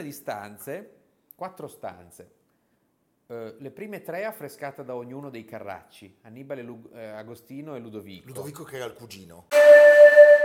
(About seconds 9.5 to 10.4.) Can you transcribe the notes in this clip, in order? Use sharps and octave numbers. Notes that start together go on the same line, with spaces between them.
D5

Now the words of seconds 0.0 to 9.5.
di stanze, quattro stanze. Eh, le prime tre affrescate da ognuno dei Carracci, Annibale, Lu- eh, Agostino e Ludovico. Ludovico che era il cugino.